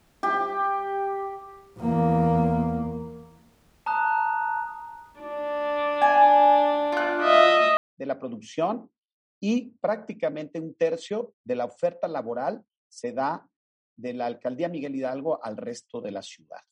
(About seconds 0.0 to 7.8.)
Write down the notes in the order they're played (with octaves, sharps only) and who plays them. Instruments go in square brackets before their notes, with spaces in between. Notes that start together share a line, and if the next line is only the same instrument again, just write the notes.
[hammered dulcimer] G4
[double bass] E2 A#3
[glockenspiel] A5 A#5 D#6 F#6
[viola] D4
[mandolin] G#5
F4 F#6
[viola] D#5 E5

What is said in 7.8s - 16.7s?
de la producción y prácticamente un tercio de la oferta laboral se da de la alcaldía Miguel Hidalgo al resto de la ciudad.